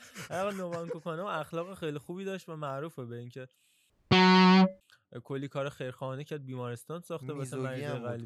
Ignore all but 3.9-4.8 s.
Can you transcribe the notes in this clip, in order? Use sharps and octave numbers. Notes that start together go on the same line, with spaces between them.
F#3